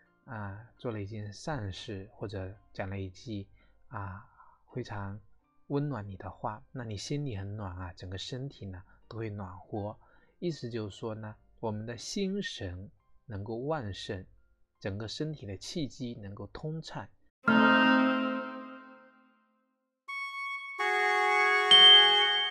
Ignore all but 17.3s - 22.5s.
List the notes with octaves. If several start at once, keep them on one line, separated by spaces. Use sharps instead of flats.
A3 C4 D#4 F6
C#6
F#4 G#4 C#6
G7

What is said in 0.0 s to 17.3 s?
啊，做了一件善事，或者讲了一句啊非常温暖你的话，那你心里很暖啊，整个身体呢都会暖和。意思就是说呢，我们的心神能够旺盛，整个身体的气机能够通畅，